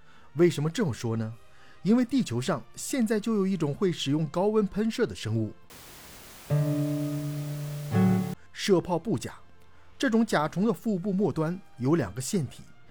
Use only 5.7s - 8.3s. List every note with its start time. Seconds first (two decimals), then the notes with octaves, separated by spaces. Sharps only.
6.50 D3 D#5
7.91 A2 C#3 F#3